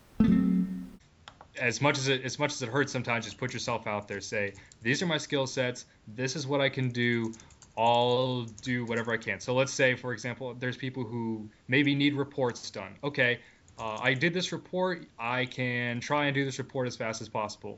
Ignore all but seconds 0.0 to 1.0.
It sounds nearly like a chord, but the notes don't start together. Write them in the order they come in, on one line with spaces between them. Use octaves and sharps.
A3 B3 F#3 C4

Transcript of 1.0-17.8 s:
as much as it as much as it hurts sometimes just put yourself out there say these are my skill sets this is what i can do I'll do whatever I can. So let's say, for example, there's people who maybe need reports done. Okay, uh, I did this report. I can try and do this report as fast as possible.